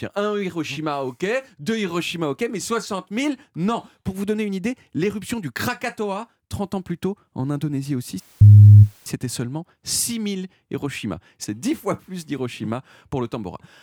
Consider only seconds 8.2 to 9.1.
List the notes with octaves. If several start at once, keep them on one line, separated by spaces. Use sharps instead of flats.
G#2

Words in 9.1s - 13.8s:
c'était seulement 6 000 Hiroshima. C'est 10 fois plus d'Hiroshima pour le Tambora.